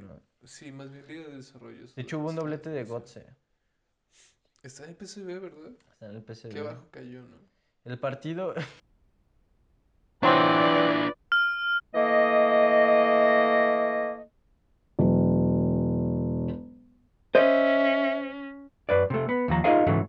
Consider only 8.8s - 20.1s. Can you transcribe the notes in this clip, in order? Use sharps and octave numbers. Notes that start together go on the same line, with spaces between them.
E3 F#3 C4 D4 F4 B4 D5
F6
E3 A3 A#3 D#5
E1 F#3
C#4 C5 D#5 E5
F#2 B4 D5
C3 A3
B3
D#2 F3 A#5
D#4 F4 G#4 A#4 D#5 F5
G#2 C#3 E3 F#3 A3